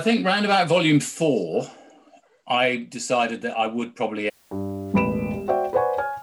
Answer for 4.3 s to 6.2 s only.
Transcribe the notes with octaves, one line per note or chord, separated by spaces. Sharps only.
G2
E1 A1 B4 B5 D7 E7
G3
F#4 C5 D5 E5 G5
B4 C5 D5 F#5 G#5 C#6
C#5 G#5 F6